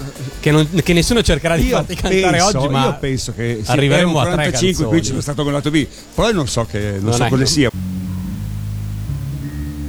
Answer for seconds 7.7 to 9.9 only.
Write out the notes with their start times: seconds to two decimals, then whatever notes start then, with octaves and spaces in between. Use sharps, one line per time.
7.74 F#1 F#2
7.96 G2
8.07 F#1 F#2
8.24 G#1 G#2
9.08 C#2 C#3
9.32 D#3
9.42 D2 D3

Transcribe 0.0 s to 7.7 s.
Che, non- che nessuno cercherà di Io farti cantare penso- oggi, ma io penso che sì, arriveremo a tre 45 qui canzoni. c'è stato con lato B però io non so, che, non Non so cosa sia